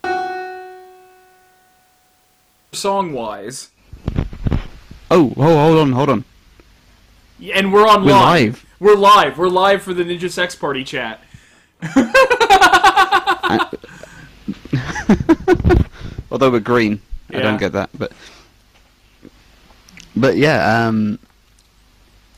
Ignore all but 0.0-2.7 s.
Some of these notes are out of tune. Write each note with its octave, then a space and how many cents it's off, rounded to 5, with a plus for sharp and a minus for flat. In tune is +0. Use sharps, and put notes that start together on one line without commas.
F#4 +0 G5 +0